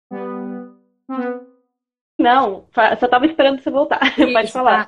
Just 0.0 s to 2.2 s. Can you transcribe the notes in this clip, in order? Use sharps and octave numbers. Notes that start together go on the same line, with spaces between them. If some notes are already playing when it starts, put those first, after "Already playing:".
G3 B3
C4
B3